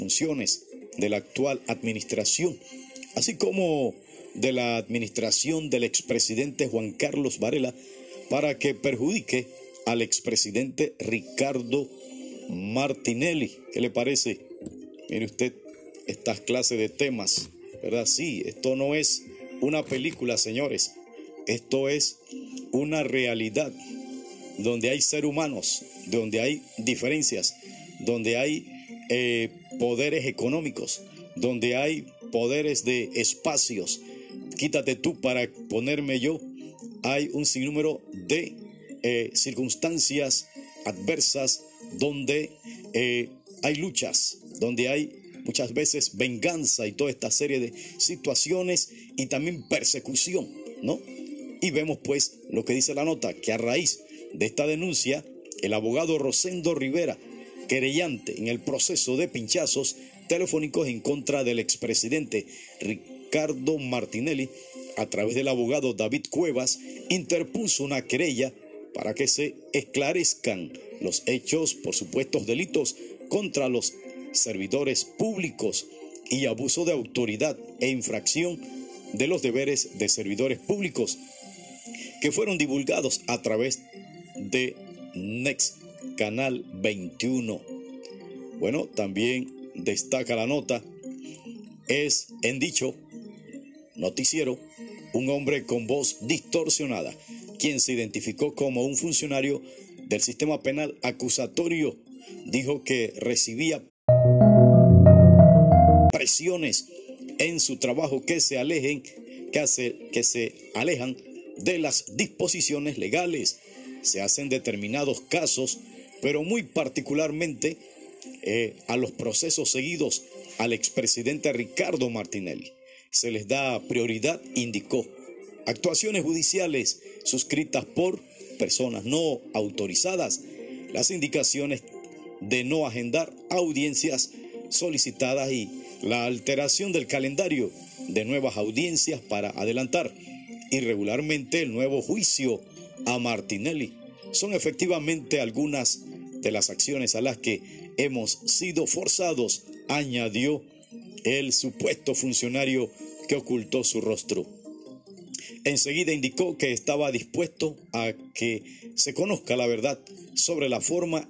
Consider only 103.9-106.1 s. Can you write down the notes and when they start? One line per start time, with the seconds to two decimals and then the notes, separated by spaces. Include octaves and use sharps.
104.08 B2 D#5
104.24 B2
104.41 G#3 E5
104.57 B2
104.73 F3
104.90 F#2
105.06 C#3 D#5
105.22 F3
105.39 D#3 E5
105.55 D#3
105.72 E2 F5
105.88 D#3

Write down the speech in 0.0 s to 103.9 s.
funciones de la actual administración, así como de la administración del expresidente Juan Carlos Varela, para que perjudique al expresidente Ricardo Martinelli. ¿Qué le parece? Mire usted estas clases de temas, ¿verdad? Sí, esto no es una película, señores. Esto es una realidad donde hay seres humanos, donde hay diferencias, donde hay eh, poderes económicos, donde hay poderes de espacios. Quítate tú para ponerme yo. Hay un sinnúmero de eh, circunstancias adversas donde eh, hay luchas, donde hay muchas veces venganza y toda esta serie de situaciones y también persecución, ¿no? Y vemos pues lo que dice la nota, que a raíz de esta denuncia, el abogado Rosendo Rivera, querellante en el proceso de pinchazos telefónicos en contra del expresidente Ricardo Martinelli, a través del abogado David Cuevas, interpuso una querella para que se esclarezcan los hechos por supuestos delitos contra los servidores públicos y abuso de autoridad e infracción de los deberes de servidores públicos que fueron divulgados a través de Next Canal 21. Bueno, también destaca la nota, es en dicho noticiero un hombre con voz distorsionada, quien se identificó como un funcionario del sistema penal acusatorio, dijo que recibía